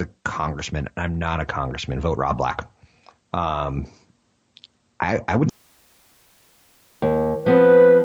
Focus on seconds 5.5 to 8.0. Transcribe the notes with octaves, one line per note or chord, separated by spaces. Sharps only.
D#2
F3 B3 C4 B4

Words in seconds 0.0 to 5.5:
a congressman, and I'm not a congressman, vote Rob Black um, I, I would